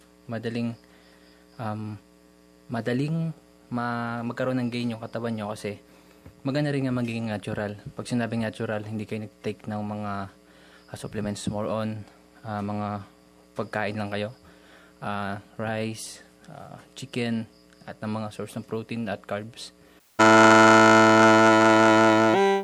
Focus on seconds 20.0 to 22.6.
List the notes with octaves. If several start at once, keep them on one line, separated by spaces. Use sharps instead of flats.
A2
G3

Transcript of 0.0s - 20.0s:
madaling um, madaling ma magkaroon ng gain yung katawan nyo kasi maganda rin nga magiging natural. Pag sinabing natural, hindi kayo nag-take ng mga uh, supplements more on uh, mga pagkain lang kayo. Uh, rice, uh, chicken, at ng mga source ng protein at carbs.